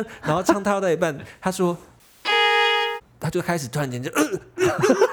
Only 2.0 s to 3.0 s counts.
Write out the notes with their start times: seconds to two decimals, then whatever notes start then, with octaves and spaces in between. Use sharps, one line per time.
2.25 G#4 A#4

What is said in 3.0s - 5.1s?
他就开始突然间就、呃呃呃呃